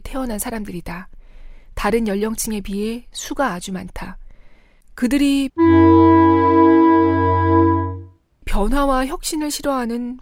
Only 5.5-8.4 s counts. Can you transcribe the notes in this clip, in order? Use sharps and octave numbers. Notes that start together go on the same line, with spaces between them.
F#2 E4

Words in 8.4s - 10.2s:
변화와 혁신을 싫어하는